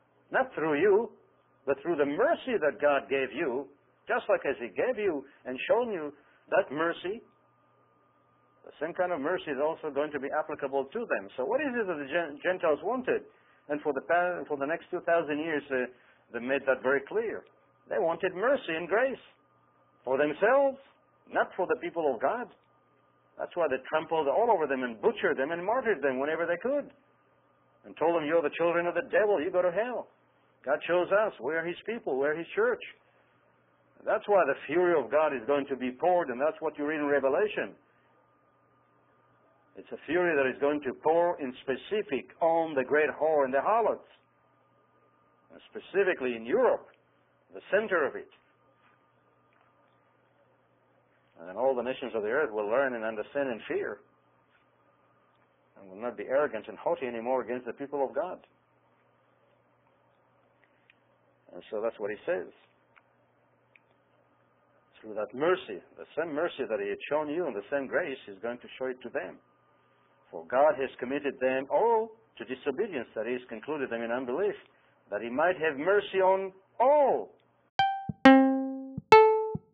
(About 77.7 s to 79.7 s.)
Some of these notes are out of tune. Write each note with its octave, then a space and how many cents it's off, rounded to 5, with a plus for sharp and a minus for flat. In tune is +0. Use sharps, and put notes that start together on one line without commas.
G5 -5
C4 +30
A4 -10